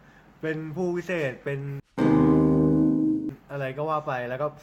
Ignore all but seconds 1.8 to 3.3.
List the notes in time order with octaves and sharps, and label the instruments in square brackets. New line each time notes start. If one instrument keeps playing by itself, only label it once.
[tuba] D#2 [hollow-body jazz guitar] C3 G#3 B3 [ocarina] D#4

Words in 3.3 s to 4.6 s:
อะไรก็ว่าไปแล้วก็